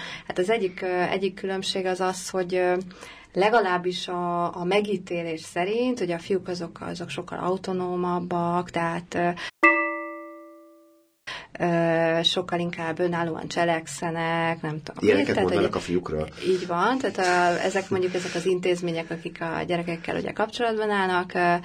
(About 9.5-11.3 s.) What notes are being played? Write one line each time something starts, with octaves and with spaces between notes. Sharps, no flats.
E4 D5 D6 B6 C7 E7